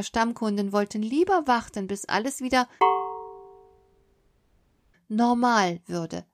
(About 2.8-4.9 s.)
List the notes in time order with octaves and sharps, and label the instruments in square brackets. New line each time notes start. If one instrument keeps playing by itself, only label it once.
[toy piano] G4 A4 F#5 A#5 C6 C#6